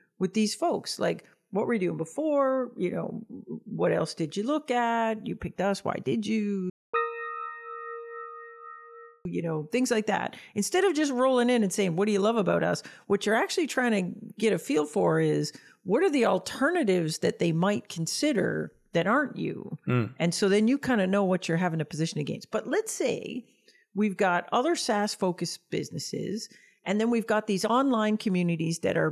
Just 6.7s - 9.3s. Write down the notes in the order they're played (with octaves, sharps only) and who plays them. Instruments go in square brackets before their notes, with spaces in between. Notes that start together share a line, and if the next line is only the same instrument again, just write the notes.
[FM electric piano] A#4 D#6 E6 A#6